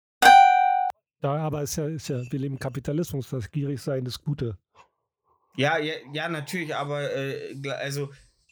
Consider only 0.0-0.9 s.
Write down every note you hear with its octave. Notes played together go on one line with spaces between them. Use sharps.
F#5 G5